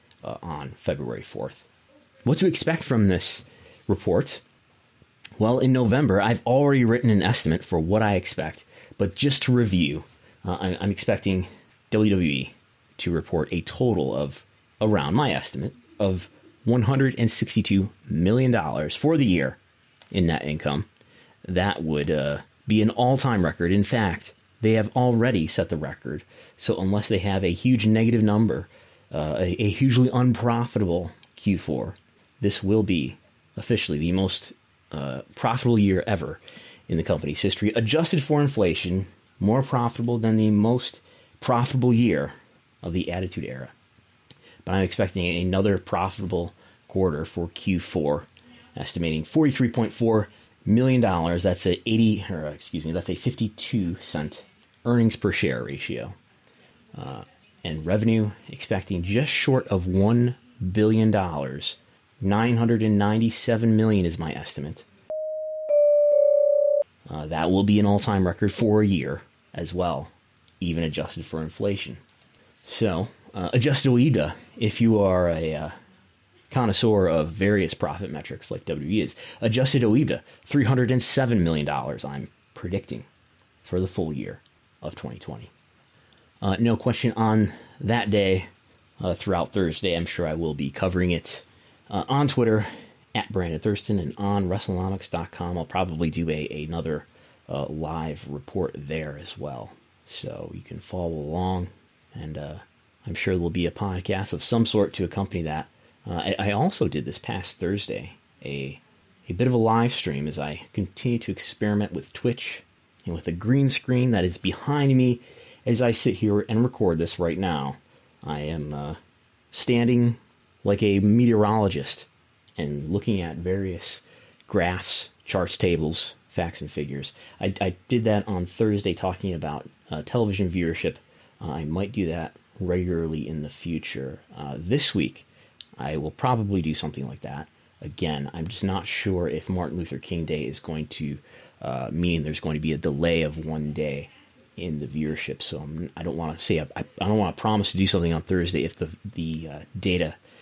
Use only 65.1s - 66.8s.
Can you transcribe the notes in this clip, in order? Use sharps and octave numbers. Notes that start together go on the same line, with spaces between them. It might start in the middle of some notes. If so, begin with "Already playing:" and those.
Already playing: D#5
D5
C#5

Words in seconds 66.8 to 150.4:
Uh, that will be an all-time record for a year as well, even adjusted for inflation. So, uh, adjusted OIBDA, if you are a uh, connoisseur of various profit metrics like WWE is, adjusted OIBDA, $307 million I'm predicting for the full year of 2020. Uh, no question on that day uh, throughout Thursday. I'm sure I will be covering it uh, on Twitter at Brandon Thurston and on WrestleNomics.com. I'll probably do a another uh, live report there as well, so you can follow along. And uh, I'm sure there will be a podcast of some sort to accompany that. Uh, I, I, also did this past Thursday a a bit of a live stream as I continue to experiment with Twitch and with a green screen that is behind me as I sit here and record this right now. I am uh, standing like a meteorologist and looking at various graphs, charts, tables, facts, and figures. I, I did that on Thursday talking about uh, television viewership. Uh, I might do that regularly in the future. Uh, this week, I will probably do something like that. Again, I'm just not sure if Martin Luther King Day is going to uh, mean there's going to be a delay of one day in the viewership. So I'm, I do not want to say I, I, don't want to promise to do something on Thursday if the the uh, data